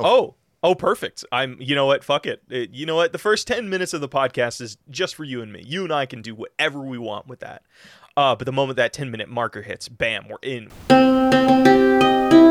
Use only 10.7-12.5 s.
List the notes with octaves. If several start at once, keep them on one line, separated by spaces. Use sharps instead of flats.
C4
C4
C4
G4
D#5
E4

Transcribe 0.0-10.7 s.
Oh, oh, perfect. I'm. You know what? Fuck it. It- You know what? The first ten minutes of the podcast is just for you and me. You and I can do whatever we want with that. Uh, but the moment that ten minute marker hits, bam, we're in.